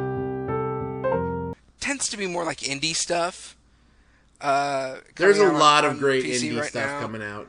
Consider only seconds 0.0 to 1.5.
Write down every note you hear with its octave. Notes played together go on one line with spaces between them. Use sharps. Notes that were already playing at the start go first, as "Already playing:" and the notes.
Already playing: C2 G4
C2
C2 A4
C2
C5
F2 A#4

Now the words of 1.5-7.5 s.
tends to be more like indie stuff uh There's a lot on of great PC indie right stuff now. coming out.